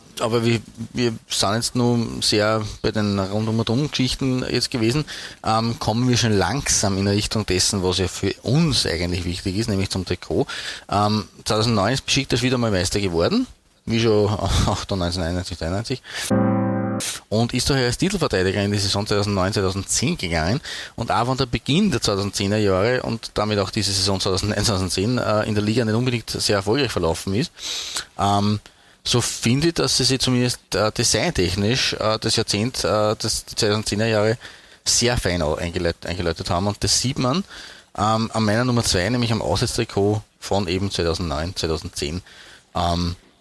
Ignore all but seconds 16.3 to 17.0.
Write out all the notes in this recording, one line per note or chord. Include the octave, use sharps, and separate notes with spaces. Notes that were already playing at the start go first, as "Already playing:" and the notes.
Already playing: A2 G3 C4